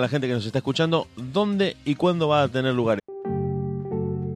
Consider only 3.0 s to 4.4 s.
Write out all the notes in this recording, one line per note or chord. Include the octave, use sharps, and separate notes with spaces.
G4
F#2 C#3 F#3 A3 G4
G4
F#2 C#3 F#3 A3 F#4 A4